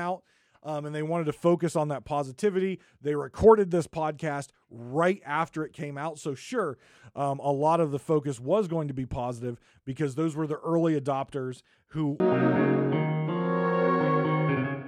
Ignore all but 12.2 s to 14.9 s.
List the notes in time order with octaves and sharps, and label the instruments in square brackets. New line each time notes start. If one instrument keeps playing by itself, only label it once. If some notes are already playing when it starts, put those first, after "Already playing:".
Already playing: [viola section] F#3 A#3 D#4
[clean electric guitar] C3
C#3
D#3
[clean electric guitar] F3 [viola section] C4 F#4 A#4 C#5
[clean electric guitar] D#3
D#3
C#3
C3
C#3